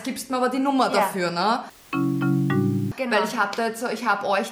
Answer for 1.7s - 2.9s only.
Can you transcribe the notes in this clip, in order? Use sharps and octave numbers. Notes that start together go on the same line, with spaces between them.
C#3 F#3 C#4 E4
C#3 F#3 C#4 E4
A2 G3 D4 F#4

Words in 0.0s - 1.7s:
gibst du mir aber die Nummer Ja. dafür, ne?